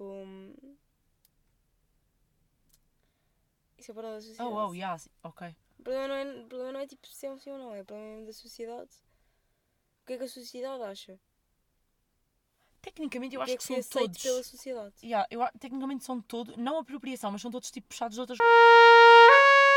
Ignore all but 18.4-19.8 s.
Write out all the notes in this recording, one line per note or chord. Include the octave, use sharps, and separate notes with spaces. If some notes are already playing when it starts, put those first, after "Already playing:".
Already playing: A#4
C#5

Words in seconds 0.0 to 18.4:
hum, Isso é problema da sociedade. Oh, oh, yeah, ok. O problema não é, problema não é tipo se é um sim ou não, é o problema da sociedade. O que é que a sociedade acha? Tecnicamente eu o que acho é que, que, são é todos. pela sociedade? Yeah, eu, a- tecnicamente são todos, não apropriação, mas são todos tipo puxados de outras